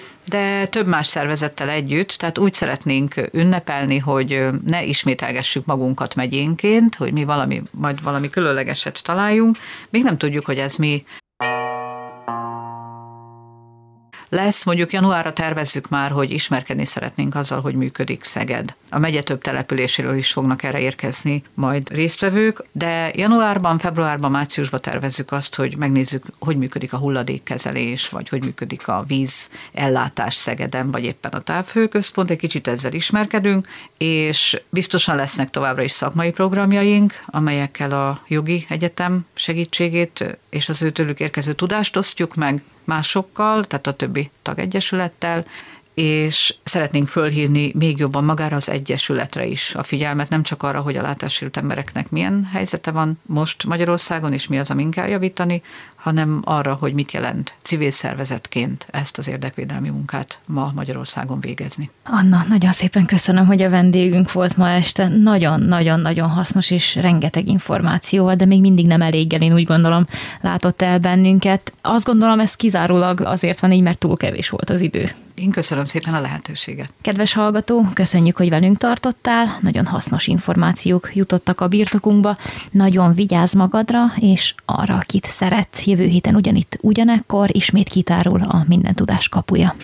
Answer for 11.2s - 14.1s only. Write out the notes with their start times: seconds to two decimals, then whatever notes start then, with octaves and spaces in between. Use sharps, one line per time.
11.41 B2 A#4 D5 D#5
12.28 A#2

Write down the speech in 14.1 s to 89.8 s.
lesz. Mondjuk januárra tervezzük már, hogy ismerkedni szeretnénk azzal, hogy működik Szeged. A megye több településéről is fognak erre érkezni majd résztvevők, de januárban, februárban, márciusban tervezzük azt, hogy megnézzük, hogy működik a hulladékkezelés, vagy hogy működik a víz ellátás Szegeden, vagy éppen a távhőközpont. Egy kicsit ezzel ismerkedünk, és biztosan lesznek továbbra is szakmai programjaink, amelyekkel a jogi egyetem segítségét és az ő tőlük érkező tudást osztjuk meg másokkal, tehát a többi tagegyesülettel, és szeretnénk fölhívni még jobban magára az egyesületre is a figyelmet, nem csak arra, hogy a látássérült embereknek milyen helyzete van most Magyarországon, és mi az, amin kell javítani, hanem arra, hogy mit jelent civil szervezetként ezt az érdekvédelmi munkát ma Magyarországon végezni. Anna, nagyon szépen köszönöm, hogy a vendégünk volt ma este. Nagyon-nagyon-nagyon hasznos és rengeteg információval, de még mindig nem eléggel, én úgy gondolom, látott el bennünket. Azt gondolom, ez kizárólag azért van így, mert túl kevés volt az idő. Én köszönöm szépen a lehetőséget. Kedves hallgató, köszönjük, hogy velünk tartottál. Nagyon hasznos információk jutottak a birtokunkba. Nagyon vigyázz magadra, és arra, akit szeretsz. Jövő héten ugyanitt ugyanekkor ismét kitárul a minden tudás kapuja.